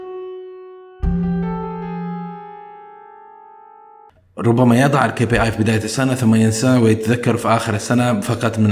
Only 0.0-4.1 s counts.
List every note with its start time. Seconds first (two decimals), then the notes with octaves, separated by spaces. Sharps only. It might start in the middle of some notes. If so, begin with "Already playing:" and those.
Already playing: F#4
1.02 F3 G4
1.23 G4
1.43 A4
1.62 G#4
1.82 G#4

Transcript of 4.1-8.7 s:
ربما يضع ال KPI في بداية السنة ثم ينساه ويتذكر في آخر السنة فقط من